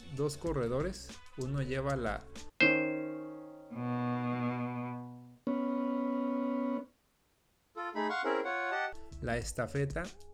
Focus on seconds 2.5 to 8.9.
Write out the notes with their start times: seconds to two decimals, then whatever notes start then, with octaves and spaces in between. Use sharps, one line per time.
2.60 D#3 C#4 C5
3.75 B2
5.47 B3 C#4
7.77 F4 A4
7.95 A3 D#4 G#4 B5
8.10 F5 F#5 C6 C#6
8.24 C4 C#4 E4 G#4 A#4
8.45 F4 C#5 F#5
8.71 G4 D#5 F#5 A5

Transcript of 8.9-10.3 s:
la estafeta